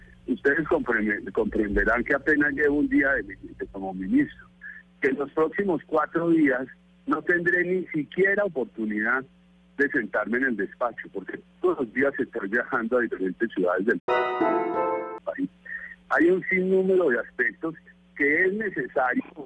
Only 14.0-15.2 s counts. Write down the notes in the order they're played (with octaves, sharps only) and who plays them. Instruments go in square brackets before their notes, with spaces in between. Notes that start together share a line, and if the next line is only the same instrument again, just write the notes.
[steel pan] F#4 B4 D#5 E5 A#5 D#6
E4 F4 A4
A4 C5